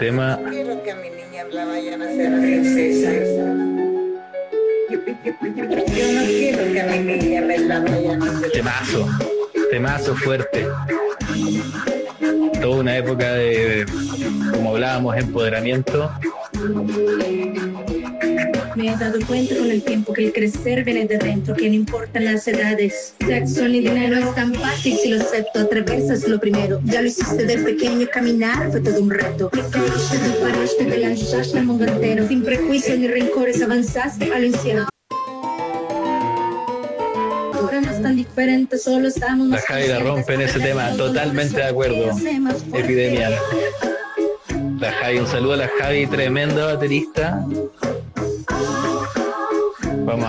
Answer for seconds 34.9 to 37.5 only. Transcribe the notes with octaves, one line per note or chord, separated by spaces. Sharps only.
C5 C6
C4
E4 A#5
E3 A5
G5
E3
G#5
G3 A5
B5
C4 A#5
A#2
F3
B3
B3
D4
A4 A#5
A3 B5
D4 C6